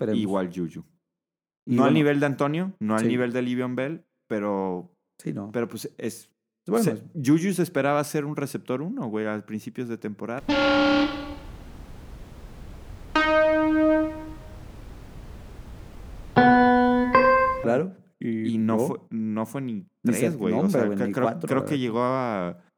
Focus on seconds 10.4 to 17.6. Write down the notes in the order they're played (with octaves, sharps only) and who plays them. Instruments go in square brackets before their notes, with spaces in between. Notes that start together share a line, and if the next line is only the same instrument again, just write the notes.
[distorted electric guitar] D4 C#5
[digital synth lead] D#4
[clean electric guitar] B3
C5